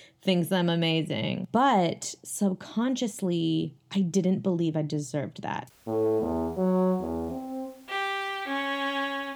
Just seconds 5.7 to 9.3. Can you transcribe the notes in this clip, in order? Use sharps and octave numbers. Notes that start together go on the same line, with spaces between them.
A2
E2
F#3
E2
C4
G4
C#4